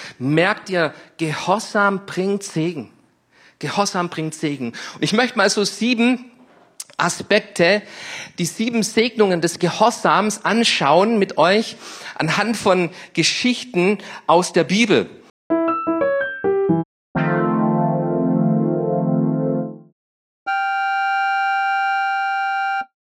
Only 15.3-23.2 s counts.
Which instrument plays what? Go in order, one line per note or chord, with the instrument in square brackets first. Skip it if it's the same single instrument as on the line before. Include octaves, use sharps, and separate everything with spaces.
[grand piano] E4
E6
E4
C#5
G6
G4
E3
[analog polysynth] D#3 F3 A3 C4 F4
[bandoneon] G5 F6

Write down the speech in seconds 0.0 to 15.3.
Merkt ihr, Gehorsam bringt Segen. Gehorsam bringt Segen. Und ich möchte mal so sieben Aspekte, die sieben Segnungen des Gehorsams anschauen mit euch anhand von Geschichten aus der Bibel.